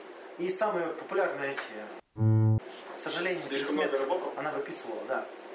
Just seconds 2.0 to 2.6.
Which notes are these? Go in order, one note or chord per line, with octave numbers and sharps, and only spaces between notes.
A2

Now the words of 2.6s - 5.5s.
к сожалению, Слишком много работал? Она выписывала, да.